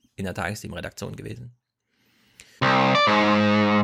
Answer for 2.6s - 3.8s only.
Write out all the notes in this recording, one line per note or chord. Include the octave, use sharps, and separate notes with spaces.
C2
D5
G#2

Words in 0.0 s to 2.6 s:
in der Tagesthemenredaktion gewesen.